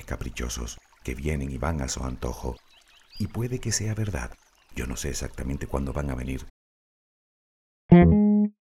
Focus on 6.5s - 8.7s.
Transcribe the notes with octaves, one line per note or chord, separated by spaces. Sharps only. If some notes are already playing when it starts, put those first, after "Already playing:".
F3
E2
G#3